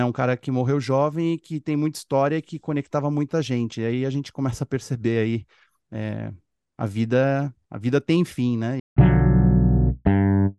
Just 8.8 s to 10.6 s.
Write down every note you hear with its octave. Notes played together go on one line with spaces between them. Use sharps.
B1 D3 F3 F#3
G2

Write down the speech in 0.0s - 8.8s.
Um cara que morreu jovem e que tem muita história e que conectava muita gente. E aí a gente começa a perceber aí é, a vida a vida tem fim, né?